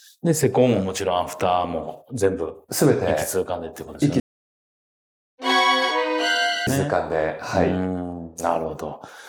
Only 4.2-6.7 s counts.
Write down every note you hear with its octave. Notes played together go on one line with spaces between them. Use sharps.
C4 F#4 F#5 B5 C#6 G#6
D#4 B4
F5 F#6 G6 B6